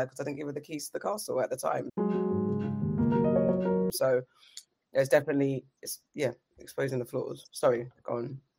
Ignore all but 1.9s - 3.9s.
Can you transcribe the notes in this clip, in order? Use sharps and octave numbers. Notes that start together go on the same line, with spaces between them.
F#3 G#3
F#3
G#2
C#3
C#3
D#2
C#2 A#3
F#3 A#4
D#5
F#3 C#5
F#3 C#5
F#3 A#4